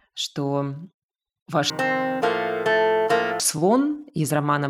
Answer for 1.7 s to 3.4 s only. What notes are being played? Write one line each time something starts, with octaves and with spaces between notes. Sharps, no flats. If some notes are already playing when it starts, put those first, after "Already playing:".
Already playing: F2 C3 D#3
C4
A2 F3 A3 A#3
A3
A2 F3 A3 A#3